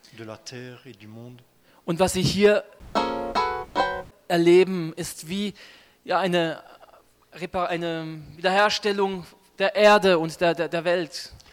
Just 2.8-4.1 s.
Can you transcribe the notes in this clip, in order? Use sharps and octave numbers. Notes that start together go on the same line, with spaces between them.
F3 A#3 C#4 G#4 A4
F#4 G#4 A4 B4 G#5
F#3 B4 C5 G5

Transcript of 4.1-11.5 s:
erleben, ist wie ja, eine, eine Wiederherstellung der Erde und der, der, der Welt.